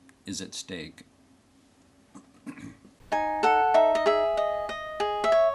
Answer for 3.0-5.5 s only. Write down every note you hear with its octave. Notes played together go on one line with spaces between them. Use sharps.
D#4 G#5
A4 F#5
D#4 E5
D#5
G#4 E5
D#5
D#5
G#4
E5
C#5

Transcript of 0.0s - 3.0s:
is at stake.